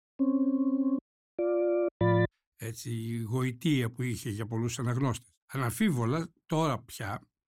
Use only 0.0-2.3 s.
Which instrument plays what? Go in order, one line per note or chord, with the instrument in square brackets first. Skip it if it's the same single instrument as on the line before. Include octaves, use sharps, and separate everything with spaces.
[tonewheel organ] C4 C#4
F4 D5
A2 F3 F4 D5 B5 A6